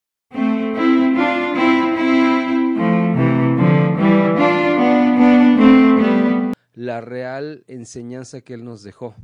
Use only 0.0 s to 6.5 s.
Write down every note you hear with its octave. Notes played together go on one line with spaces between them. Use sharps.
A3 C4
C4 E4
D4 F4
C4 E4
C4 E4
F3 A3
C3 E3
D3 F3
E3 G3
D4 F4
B3 D4
B3 D4
A3 C4
G3 B3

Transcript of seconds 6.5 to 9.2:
la real enseñanza que Él nos dejó.